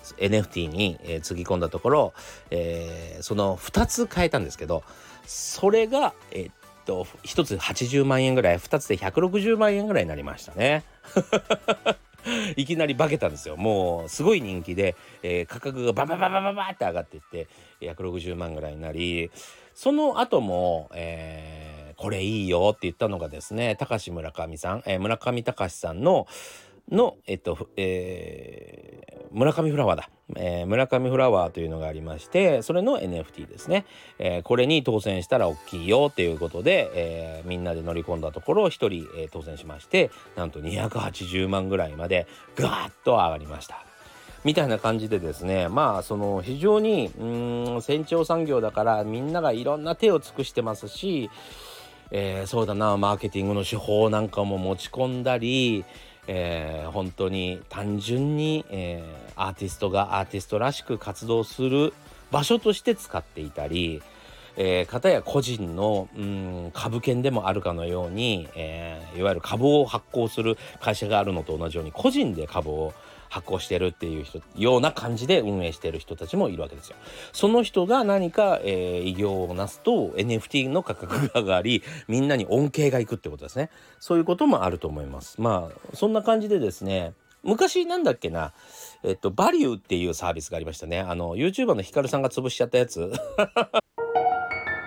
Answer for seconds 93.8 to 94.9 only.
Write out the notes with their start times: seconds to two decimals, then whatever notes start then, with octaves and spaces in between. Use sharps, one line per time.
93.98 A#4
94.15 F#5
94.32 F6
94.51 C#7
94.67 A6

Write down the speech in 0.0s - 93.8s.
NFT に、つぎ込んだところ、えー、その2つ変えたんですけど それがえー、と1つ80万円ぐらい2つで160万円ぐらいになりましたね。いきなり化けたんですよ。もうすごい人気で、えー、価格がババババババって上がっていって 160万ぐらいになり その後も、えー、これいいよって言ったのがですね高橋村上さん、えー、村上隆さんの の、えっと、えー、村上フラワーだ、えー、村上フラワーというのがありまして、それの NFT ですね。えー、これに当選したら大きいよっていうことで、えー、みんなで乗り込んだところを、1人、えー、当選しまして、なんと280万ぐらいまでガーッと上がりました。みたいな感じでですねまあその非常にうん船長産業だからみんながいろんな手を尽くしてますし、えー、そうだなマーケティングの手法なんかも持ち込んだりえー、本当に単純に、えー、アーティストがアーティストらしく活動する場所として使っていたり、えー、方や個人のうん株券でもあるかのように、えー、いわゆる株を発行する会社があるのと同じように個人で株を発行してるっていう人ような感じで運営してる人たちもいるわけですよ。その人が何か、えー、異業をなすと NFT の価格が上がりみんなに恩恵がいくってことですね。そういうこともあると思います。まあそんな感じでですね昔なんだっけな、えっと、バリューっていうサービスがありましたね。あの、YouTuber のヒカルさんが潰しちゃったやつ。